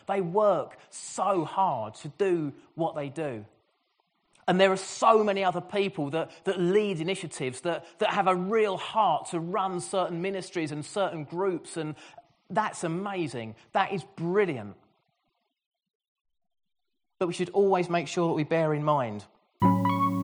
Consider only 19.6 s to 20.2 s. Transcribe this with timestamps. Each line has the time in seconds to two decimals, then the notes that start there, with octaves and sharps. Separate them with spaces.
19.62 A2 F#3 C#4 B5
19.85 B5
19.89 C#6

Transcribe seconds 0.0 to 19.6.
They work so hard to do what they do. And there are so many other people that, that lead initiatives that, that have a real heart to run certain ministries and certain groups. And that's amazing. That is brilliant. But we should always make sure that we bear in mind